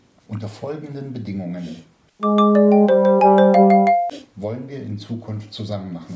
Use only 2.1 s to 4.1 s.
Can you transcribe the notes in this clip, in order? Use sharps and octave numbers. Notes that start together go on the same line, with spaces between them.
G#3 D6
D6
D5
G5
G3 C5
C5
G3 G#5
C5
G3 F5
F5
F5